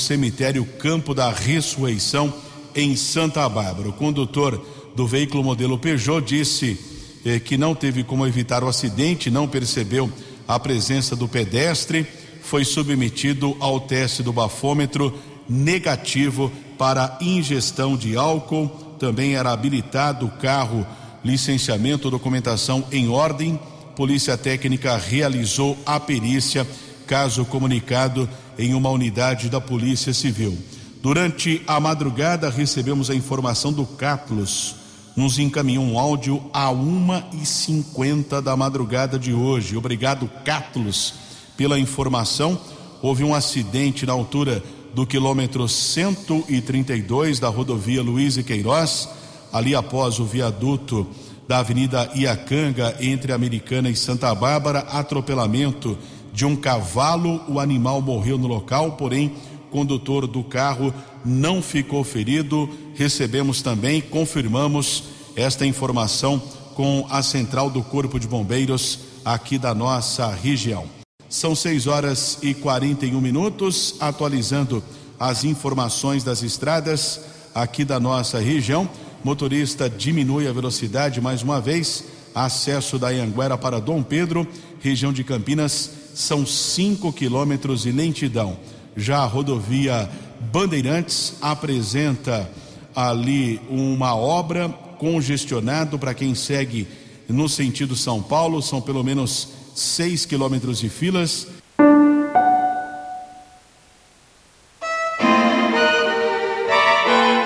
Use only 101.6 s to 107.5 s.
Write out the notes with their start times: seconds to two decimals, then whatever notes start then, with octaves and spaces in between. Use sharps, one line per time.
101.79 D4
102.35 F#5
104.81 E5
105.19 A3 A#3 C4 E4 F4 D#5
105.72 A#4 D#5 F#6
106.05 G4 A#4
106.67 D5 E5 A#5 B5 C#6 D6
107.03 A#3 F4 A4 B4 G5 G#5